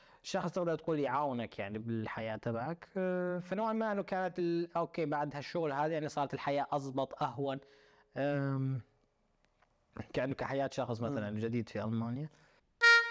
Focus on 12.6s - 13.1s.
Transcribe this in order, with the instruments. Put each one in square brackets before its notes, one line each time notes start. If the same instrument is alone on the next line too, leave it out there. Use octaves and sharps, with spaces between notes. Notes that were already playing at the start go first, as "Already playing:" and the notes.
[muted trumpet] A#4